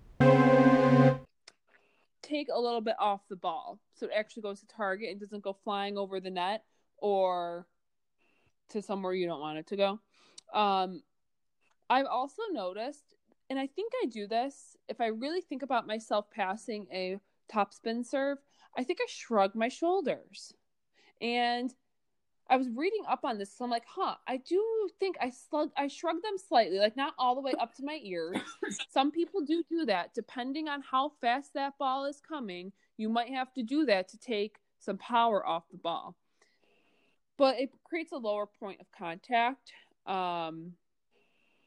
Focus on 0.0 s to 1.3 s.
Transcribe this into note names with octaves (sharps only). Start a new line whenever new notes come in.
C#3 B3 C4 C5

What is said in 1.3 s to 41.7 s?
take a little bit off the ball, so it actually goes to target and doesn't go flying over the net or to somewhere you don't want it to go. Um, I've also noticed, and I think I do this if I really think about myself passing a topspin serve, I think I shrugged my shoulders. And I was reading up on this, so I'm like, huh, I do think I slug I shrug them slightly, like not all the way up to my ears. Some people do do that, depending on how fast that ball is coming. You might have to do that to take some power off the ball, but it creates a lower point of contact, um,